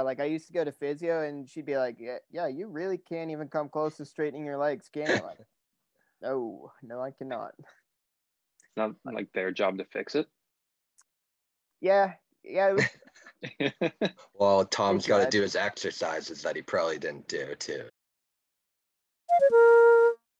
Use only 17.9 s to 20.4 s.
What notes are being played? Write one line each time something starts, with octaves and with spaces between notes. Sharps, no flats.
F5
C#5
A#4